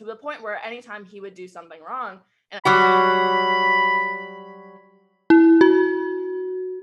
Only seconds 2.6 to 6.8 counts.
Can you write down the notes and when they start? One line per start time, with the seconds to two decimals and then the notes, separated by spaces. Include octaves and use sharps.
2.65 F#3 G3 F#4 B5
5.30 E4
5.61 F#4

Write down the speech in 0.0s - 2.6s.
the point where anytime he would do something wrong and